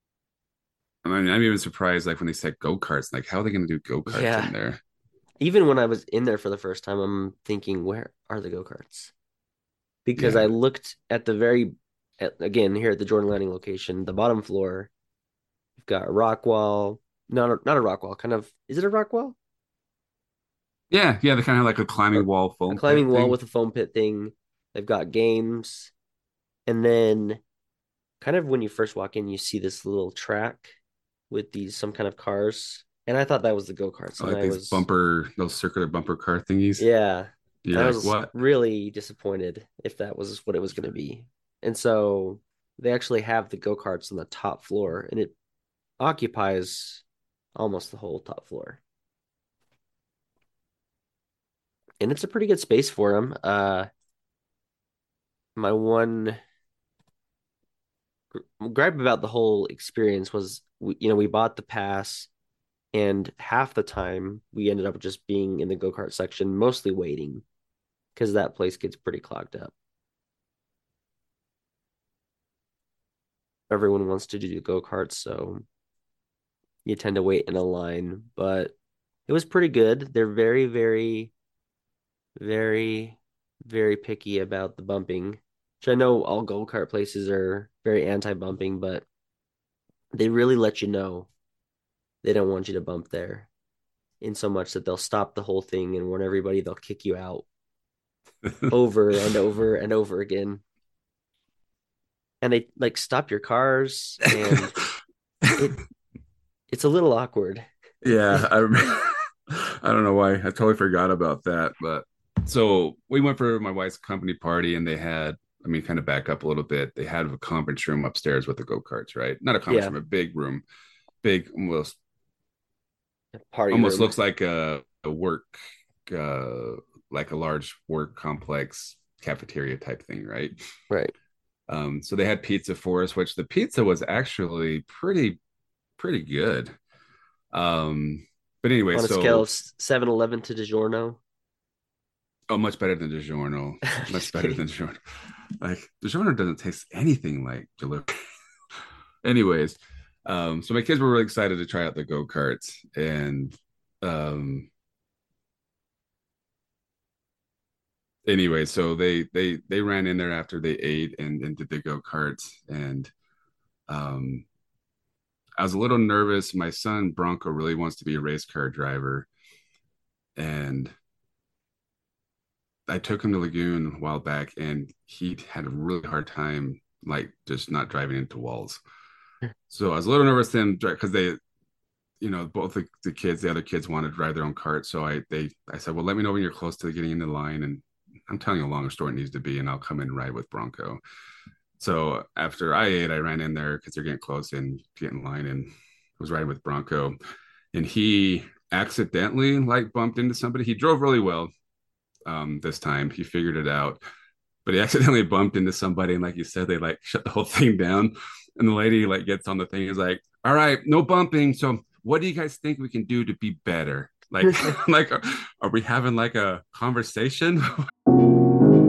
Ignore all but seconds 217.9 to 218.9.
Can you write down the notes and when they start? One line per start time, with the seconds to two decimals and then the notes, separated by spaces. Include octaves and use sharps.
218.06 C3 F3 A#3 C#4 F#4
218.60 D#3 G#3 C4 F#4